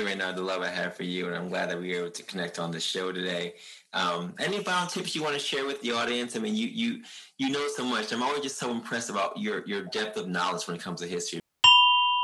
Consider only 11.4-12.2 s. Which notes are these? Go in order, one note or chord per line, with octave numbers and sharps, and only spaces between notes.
B5 F7 G7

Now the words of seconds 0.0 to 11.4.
are in uh, the love I have for you, and I'm glad that we were able to connect on the show today. Um, any final tips you want to share with the audience? I mean, you you you know so much. I'm always just so impressed about your your depth of knowledge when it comes to history